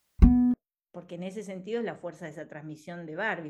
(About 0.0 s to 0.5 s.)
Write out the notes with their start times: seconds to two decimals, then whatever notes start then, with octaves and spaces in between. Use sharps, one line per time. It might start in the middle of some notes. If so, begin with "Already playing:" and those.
0.22 B3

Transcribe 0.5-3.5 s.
porque en ese sentido es la fuerza de esa transmisión de Barbie.